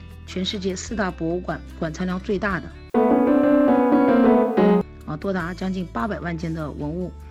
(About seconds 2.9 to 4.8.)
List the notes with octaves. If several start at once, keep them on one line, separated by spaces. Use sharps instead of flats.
A3 B3
B3 C#4
C4 D4
C4 D4
B3 C#4
B3 C#4
A#3 C4
A3 B3
F#3 G#3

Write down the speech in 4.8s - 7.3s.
啊，多达将近八百万件的文物，